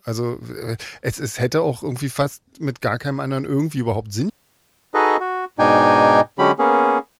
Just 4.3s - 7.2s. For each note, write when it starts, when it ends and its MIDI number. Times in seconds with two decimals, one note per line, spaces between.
4.94 5.17 63
4.94 5.17 66
4.94 5.17 68
4.94 5.17 69
4.94 5.17 71
4.94 5.17 75
5.20 5.45 66
5.59 6.21 44
5.59 6.21 47
5.59 6.21 62
5.59 6.21 63
5.59 6.21 79
5.59 6.21 80
6.39 6.52 50
6.39 6.52 54
6.39 6.52 56
6.39 6.52 61
6.39 6.52 67
6.39 6.52 83
6.59 6.98 58
6.59 6.98 59
6.59 6.98 61
6.59 6.98 68